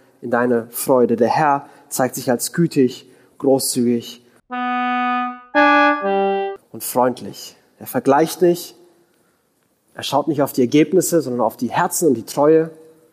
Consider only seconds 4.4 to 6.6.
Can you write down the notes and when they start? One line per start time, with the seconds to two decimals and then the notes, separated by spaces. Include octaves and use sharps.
4.52 B3
5.55 D4 G#5
6.03 G3 G4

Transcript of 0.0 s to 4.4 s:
in deine Freude. Der Herr zeigt sich als gütig, großzügig